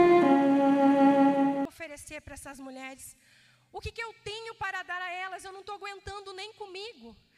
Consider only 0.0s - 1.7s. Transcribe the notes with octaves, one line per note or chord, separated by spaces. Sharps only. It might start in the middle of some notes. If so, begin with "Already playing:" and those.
Already playing: F4
C#4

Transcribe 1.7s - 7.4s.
oferecer para essas mulheres? O que, que eu tenho para dar a elas? Eu não estou aguentando nem comigo.